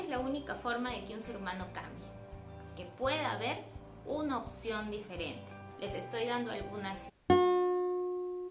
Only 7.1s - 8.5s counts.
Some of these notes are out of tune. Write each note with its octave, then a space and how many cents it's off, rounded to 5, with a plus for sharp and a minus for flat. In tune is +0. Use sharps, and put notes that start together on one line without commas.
F#4 -45